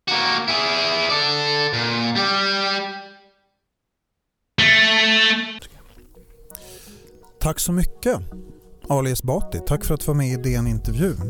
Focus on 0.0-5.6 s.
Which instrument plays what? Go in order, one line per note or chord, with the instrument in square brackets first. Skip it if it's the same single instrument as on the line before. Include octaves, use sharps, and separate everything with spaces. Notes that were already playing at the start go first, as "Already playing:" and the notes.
[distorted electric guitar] A#3 F#4
E4 G#4
A4 D5
A#2
G3 G4
A3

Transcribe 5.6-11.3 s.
Tycker jag. Tack så mycket Ali Esbati. Tack för att du var med i DN Intervju.